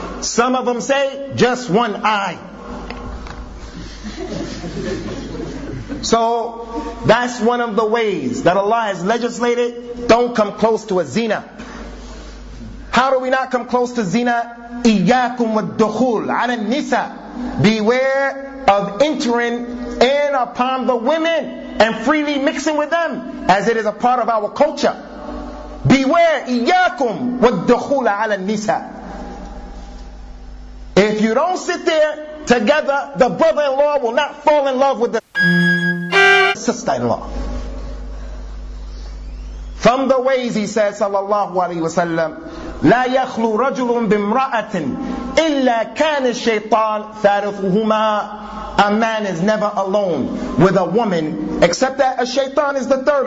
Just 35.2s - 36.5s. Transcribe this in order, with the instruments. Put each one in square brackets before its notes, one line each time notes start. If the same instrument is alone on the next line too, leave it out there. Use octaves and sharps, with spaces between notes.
[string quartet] F3 [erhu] G#6
[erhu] G4 [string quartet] F5 F#5